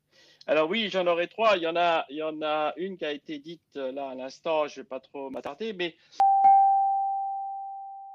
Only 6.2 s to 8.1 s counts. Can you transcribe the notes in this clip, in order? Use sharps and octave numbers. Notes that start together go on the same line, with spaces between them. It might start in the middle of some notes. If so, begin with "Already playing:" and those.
Already playing: G5
G5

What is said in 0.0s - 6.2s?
Alors oui, j'en aurai trois. Il y en a, il y en a une qui a été dite euh, là à l'instant. Je vais pas trop m'attarder, mais